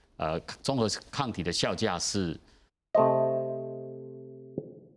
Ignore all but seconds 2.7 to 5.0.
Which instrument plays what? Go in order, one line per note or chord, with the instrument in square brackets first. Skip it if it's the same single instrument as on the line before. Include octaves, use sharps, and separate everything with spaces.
[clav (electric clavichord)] C3 A3 C5 D#5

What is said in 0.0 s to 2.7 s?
呃综合抗体的效价是。